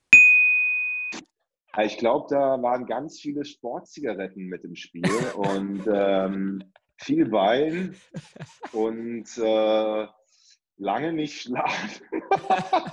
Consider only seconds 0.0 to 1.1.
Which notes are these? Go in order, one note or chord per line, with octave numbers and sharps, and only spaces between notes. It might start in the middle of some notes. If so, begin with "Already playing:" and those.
D#7